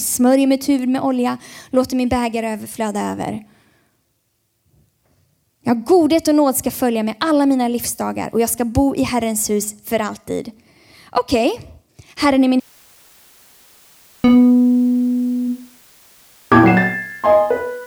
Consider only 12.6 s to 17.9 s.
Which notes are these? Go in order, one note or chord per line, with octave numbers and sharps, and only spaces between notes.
B3
A#2 E4 G4 A5 D6 G#6
F#3 F#5 C7 E7
A6
D#5 G#5 C6
B4